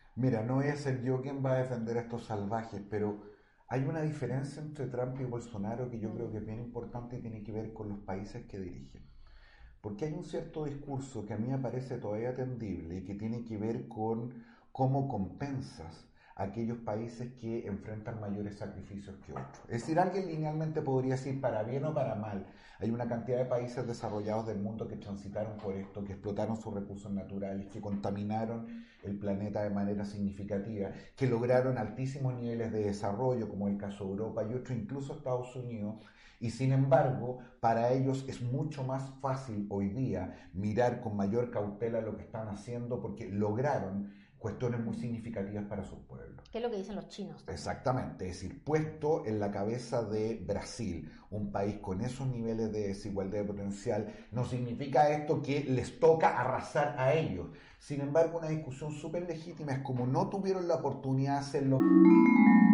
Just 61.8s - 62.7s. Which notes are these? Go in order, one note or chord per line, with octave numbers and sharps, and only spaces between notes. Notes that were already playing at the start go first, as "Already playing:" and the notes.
Already playing: F#3 C#4 D#4 E4
A3
B3
C#4
A3
G#3
F#3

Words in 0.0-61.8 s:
Mira, no voy a ser yo quien va a defender a estos salvajes, pero hay una diferencia entre Trump y Bolsonaro que yo creo que es bien importante y tiene que ver con los países que dirigen. Porque hay un cierto discurso que a mí me parece todavía atendible y que tiene que ver con cómo compensas aquellos países que enfrentan mayores sacrificios que otros. Es decir, alguien linealmente podría decir, para bien o para mal, hay una cantidad de países desarrollados del mundo que transitaron por esto, que explotaron sus recursos naturales, que contaminaron el planeta de manera significativa, que lograron altísimos niveles de desarrollo, como el caso de Europa y otros, incluso Estados Unidos, y sin embargo, para ellos es mucho más fácil hoy día mirar con mayor cautela lo que están haciendo porque lograron cuestiones muy significativas para sus pueblos. ¿Qué es lo que dicen los chinos? Exactamente, es decir, puesto en la cabeza de Brasil, un país con esos niveles de desigualdad de potencial, no significa esto que les toca arrasar a ellos. Sin embargo, una discusión súper legítima es como no tuvieron la oportunidad de hacer lo